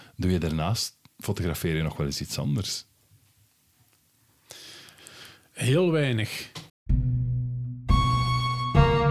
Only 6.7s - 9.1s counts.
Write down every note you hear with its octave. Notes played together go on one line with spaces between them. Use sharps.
B2
B2 C#6
D3 D#3 A#3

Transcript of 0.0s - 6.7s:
doe je daarnaast, fotografeer je nog wel eens iets anders? Heel weinig.